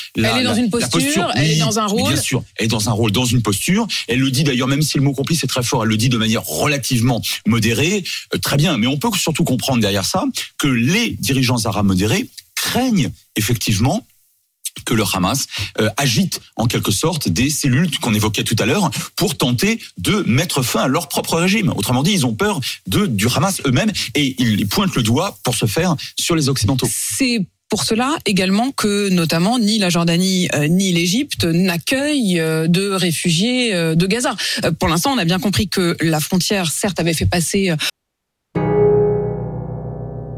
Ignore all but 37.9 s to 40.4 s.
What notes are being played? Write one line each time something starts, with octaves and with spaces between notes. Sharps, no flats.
D#1 B1 D#4 G#4 B6 C#7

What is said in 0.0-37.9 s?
La, elle est dans une posture, elle est dans un rôle. Bien sûr, elle est dans un rôle, dans une posture. Elle le dit d'ailleurs, même si le mot complice est très fort, elle le dit de manière relativement modérée. Euh, très bien, mais on peut surtout comprendre derrière ça que les dirigeants arabes modérés craignent effectivement que le Hamas euh, agite en quelque sorte des cellules qu'on évoquait tout à l'heure pour tenter de mettre fin à leur propre régime. Autrement dit, ils ont peur de du Hamas eux-mêmes et ils pointent le doigt pour se faire sur les Occidentaux. Pour cela également que notamment ni la Jordanie euh, ni l'Égypte n'accueillent euh, de réfugiés euh, de Gaza. Pour l'instant, on a bien compris que la frontière, certes, avait fait passer